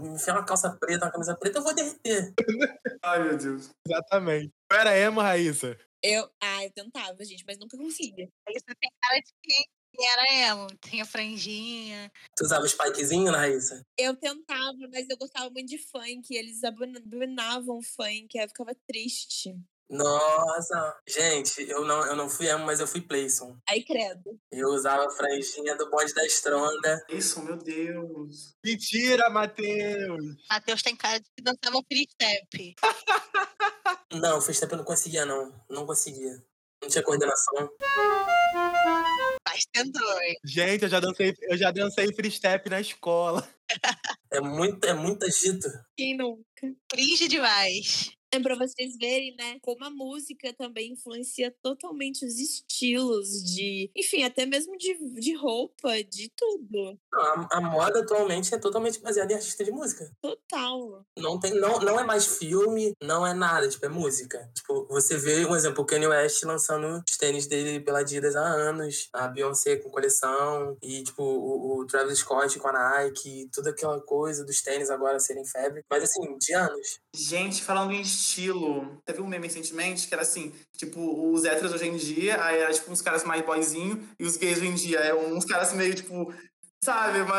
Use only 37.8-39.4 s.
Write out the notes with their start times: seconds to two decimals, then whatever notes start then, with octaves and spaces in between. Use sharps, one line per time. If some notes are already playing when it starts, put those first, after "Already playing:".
37.82 C#5
37.97 G#4
38.09 G4
38.28 F5
38.55 F4
38.73 F5
38.85 E4
39.04 B5
39.19 C5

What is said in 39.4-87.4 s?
Mas tentou, hein? Gente, eu já dancei, eu já dancei free step na escola. É muito, é muito agito. Quem nunca? Cringe demais. É pra vocês verem, né, como a música também influencia totalmente os estilos de, enfim, até mesmo de, de roupa, de tudo. A, a moda atualmente é totalmente baseada em artista de música. Total. Não, tem, não, não é mais filme, não é nada, tipo, é música. Tipo, você vê, um exemplo, o Kanye West lançando os tênis dele pela Adidas há anos, a Beyoncé com coleção, e, tipo, o, o Travis Scott com a Nike, toda aquela coisa dos tênis agora serem febre. Mas, assim, de anos. Gente, falando em estilo, teve um meme recentemente que era assim, tipo, os héteros hoje em dia, aí era tipo uns caras mais boyzinho, e os gays hoje em dia, é uns caras meio, tipo, sabe,